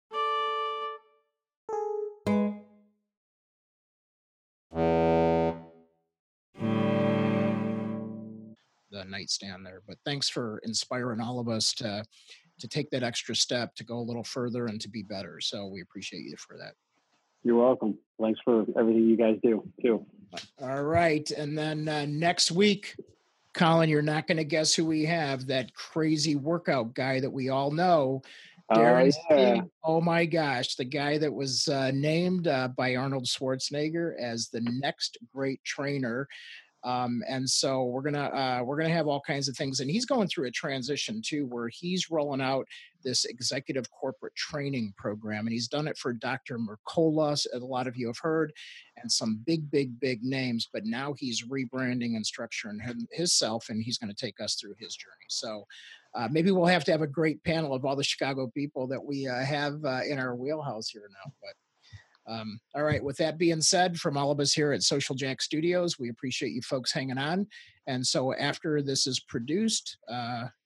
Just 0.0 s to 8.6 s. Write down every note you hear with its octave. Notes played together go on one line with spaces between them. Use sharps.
A4 D5
G#4 A4
G#3 B4
E2
A2 D3 G3